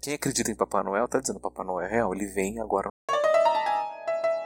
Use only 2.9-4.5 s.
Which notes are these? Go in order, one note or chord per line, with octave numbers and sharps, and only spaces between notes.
C#5
D5
D#5
E5
A#5
A5
G#5
E5
E5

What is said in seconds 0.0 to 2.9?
Quem acredita em Papai Noel está dizendo que Papai Noel é real, ele vem agora